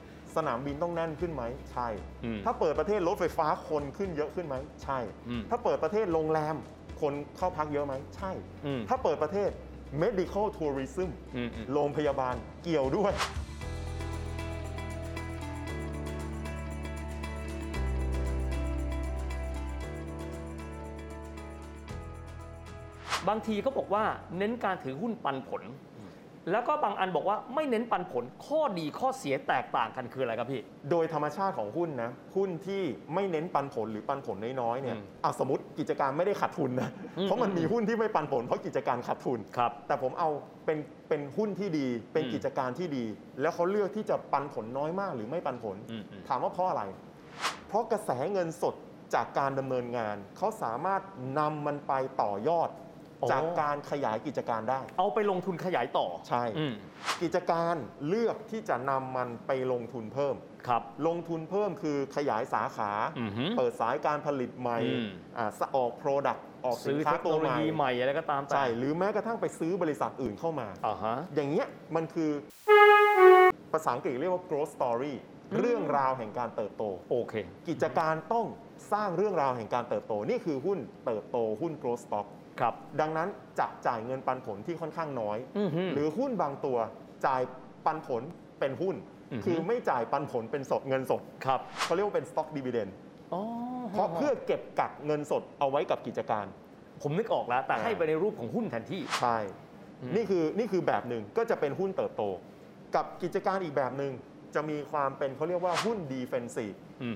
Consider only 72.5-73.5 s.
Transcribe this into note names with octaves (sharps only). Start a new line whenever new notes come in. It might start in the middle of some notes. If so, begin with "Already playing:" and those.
G#4
F#4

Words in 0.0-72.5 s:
สนามบินต้องแน่นขึ้นไหมใช่อืมถ้าเปิดประเทศรถไฟฟ้าคนขึ้นเยอะขึ้นไหมใช่ อืมถ้าเปิดประเทศโรงแรมคนเข้าพักเยอะไหมใช่อืมถ้าเปิดประเทศ medical tourism โรงพยาบาลเกี่ยวด้วยบางทีเขาบอกว่าเน้นการถือหุ้นปันผลแล้วก็บางอันบอกว่าไม่เน้นปันผลข้อดีข้อเสียแตกต่างกันคืออะไรครับพี่ โดยธรรมชาติของหุ้นนะหุ้นที่ไม่เน้นปันผลหรือปันผลน้อยๆเนี่ยอืมอะสมมติกิจการไม่ได้ขาดทุนนะอืมเพราะมันมีหุ้นที่ไม่ปันผลเพราะกิจการขาดทุน ครับแต่ผมเอาเป็นเป็นหุ้นที่ดี เป็นอืมกิจการที่ดีแล้วเขาเลือกที่จะปันผลน้อยมากหรือไม่ปันผล อืมอืม ถามว่าเพราะอะไรเพราะกระแสเงินสดจากการดำเนินงานเขาสามารถนำมันไปต่อยอดจากการขยายกิจการได้ เอาไปลงทุนขยายต่อใช่อืมกิจการเลือกที่จะนำมันไปลงทุนเพิ่มครับลงทุนเพิ่มคือขยายสาขาอือหือเปิดสายการผลิตใหม่อืมอ่าสะออกโปรดักต์ออกสิซื้นอค้าเทคตัโนวโลใหม่ยีใหม่อะไรก็ตามแต่ใช่หรือแม้กระทั่งไปซื้อบริษัทอื่นเข้ามาอ่าฮะอย่างเงี้ยมันคือ